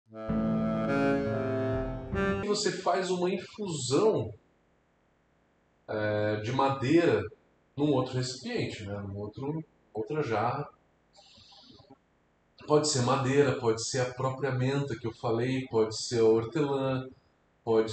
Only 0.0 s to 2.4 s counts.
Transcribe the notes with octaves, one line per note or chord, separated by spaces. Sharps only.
A2
E1 E3 A3
C#3
A2 C3
E1
C#2 G2 F#3 G3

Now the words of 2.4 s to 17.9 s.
você faz uma infusão é, de madeira num outro recipiente, né? num outro, outra jarra. Pode ser madeira, pode ser a própria menta que eu falei, pode ser a hortelã, pode